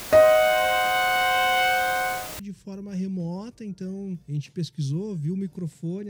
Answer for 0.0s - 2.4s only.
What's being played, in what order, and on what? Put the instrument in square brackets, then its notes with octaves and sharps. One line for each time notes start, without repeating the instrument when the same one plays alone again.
[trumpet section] C5 F#5 [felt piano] D#5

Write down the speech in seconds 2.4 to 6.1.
de forma remota, então a gente pesquisou, viu o microfone